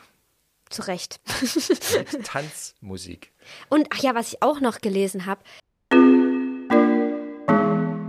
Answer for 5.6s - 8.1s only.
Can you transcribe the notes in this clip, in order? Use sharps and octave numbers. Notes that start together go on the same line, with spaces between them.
C4 F4 G#4 B4
A#3 D4 F4 A#4 D5
E3 G#3 B3 D#4 G#4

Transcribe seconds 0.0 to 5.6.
Zu Recht. Mit Tanzmusik. Und ach ja, was ich auch noch gelesen habe,